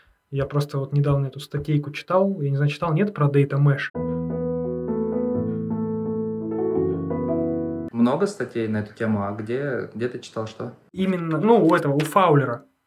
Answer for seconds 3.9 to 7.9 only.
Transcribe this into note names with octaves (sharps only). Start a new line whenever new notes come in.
E2 E3 B3 B4
B3 B4
F#4
A3 A4
B3 B4
A2 E3 A3 A4
A3 A4
A3 A4
E4
A4
F#4
E4
F#2 C#3 E3 F#4
F#4
B3 B4
E4 E5